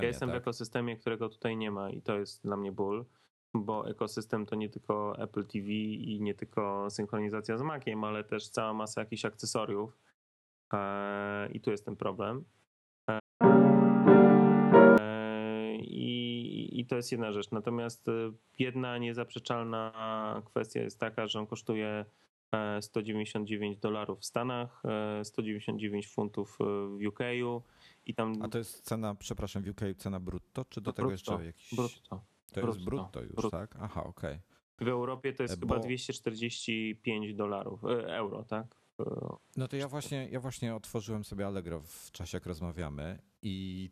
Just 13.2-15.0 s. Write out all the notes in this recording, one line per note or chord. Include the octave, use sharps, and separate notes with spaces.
C#3 G3 A#3
D3 G3 A#3 D4
G3 A#3 E4 A#4 C#5